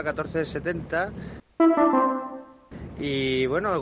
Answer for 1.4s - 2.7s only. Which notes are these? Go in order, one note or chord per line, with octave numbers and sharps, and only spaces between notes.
E4
D4
C4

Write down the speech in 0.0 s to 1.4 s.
14.70